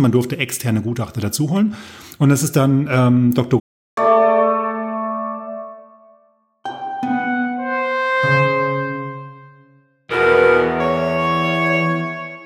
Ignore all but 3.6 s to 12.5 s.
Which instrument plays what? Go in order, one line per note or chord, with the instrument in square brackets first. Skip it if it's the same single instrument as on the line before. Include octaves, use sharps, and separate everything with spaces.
[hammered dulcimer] A3 D5
[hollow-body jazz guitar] G5
[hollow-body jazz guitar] B3 [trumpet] F#5
[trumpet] C5
[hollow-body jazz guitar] C#3
[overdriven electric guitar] E2 [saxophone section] B2 B3 A#4
[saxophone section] C#5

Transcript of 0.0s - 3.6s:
Man durfte externe Gutachter dazuholen. Und das ist dann ähm, Dr.